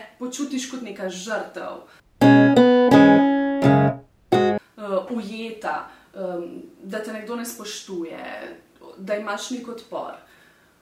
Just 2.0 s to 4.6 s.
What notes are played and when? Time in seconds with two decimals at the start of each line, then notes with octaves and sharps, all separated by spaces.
2.21 B2 G#3 C#4
2.56 B3
2.91 G#2 E3 G#3 C#4
3.62 F#2 C#3 G#3
4.32 G#2 G#3 F#4